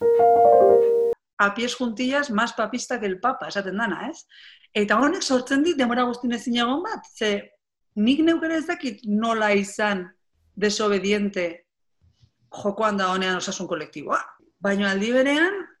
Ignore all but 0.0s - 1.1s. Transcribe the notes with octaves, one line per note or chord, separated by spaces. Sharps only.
A#4
F5
F5
D5
C5
G4
A#4